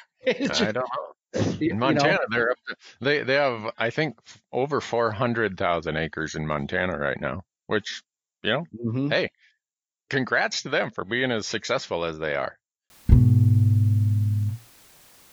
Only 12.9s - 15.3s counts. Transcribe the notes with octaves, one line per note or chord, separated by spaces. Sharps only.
G#2 B2